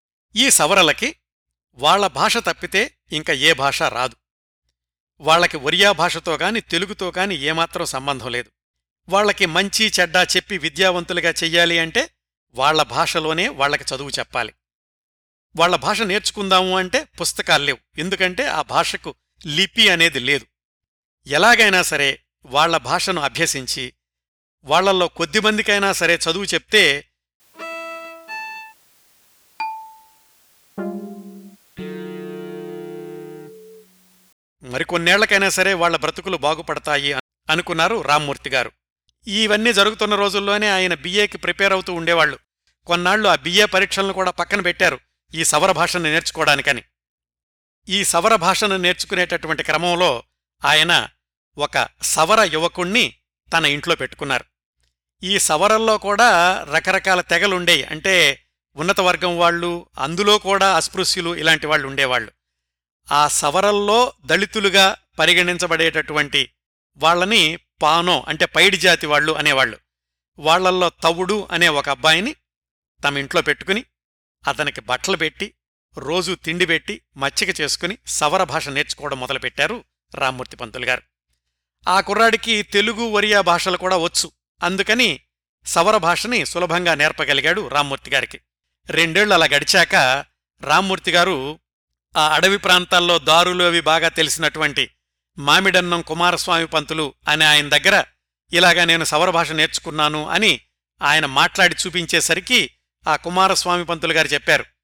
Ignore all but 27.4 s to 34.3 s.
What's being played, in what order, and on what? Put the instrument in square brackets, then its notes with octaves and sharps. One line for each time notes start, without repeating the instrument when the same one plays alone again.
[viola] E4 E5
A5
[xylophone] A5
[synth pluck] G3 G#3 F4
[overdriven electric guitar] D#3 [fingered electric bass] F#3 [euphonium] F4 [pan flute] A4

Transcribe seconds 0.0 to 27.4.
ఈ సవరలకి వాళ్ళ భాష తప్పితే ఇంకా ఏ భాష రాదు. వాళ్ళకి ఒరియా భాషతో కాని తెలుగుతో కాని ఏమాత్రం సంబంధం లేదు. వాళ్ళకి మంచి చెడ్డా చెప్పి విద్యావంతులుగా చెయ్యాలి అంటే వాళ్ళ భాషలోనే వాళ్ళకి చదువు చెప్పాలి. వాళ్ళ భాష నేర్చుకుందాము అంటే పుస్తకాలు లేవు. ఎందుకంటే ఆ భాషకు లిపి అనేది లేదు. ఎలాగైనా సరే వాళ్ళ భాషను అభ్యసించి వాళ్ళల్లో కొద్దిమందికైనా సరే చదువు చెప్తే